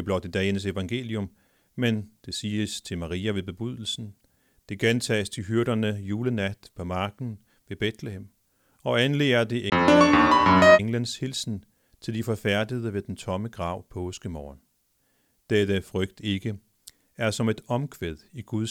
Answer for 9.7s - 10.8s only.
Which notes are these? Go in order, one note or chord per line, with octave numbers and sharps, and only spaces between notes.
F2
D4
C#6
D#2
B5
F#2
D#5